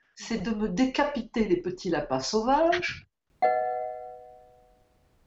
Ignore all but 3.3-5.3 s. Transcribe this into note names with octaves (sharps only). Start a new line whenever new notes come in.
B4 D#5 F#5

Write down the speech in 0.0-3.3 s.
C'est de me décapiter les petits lapins sauvages,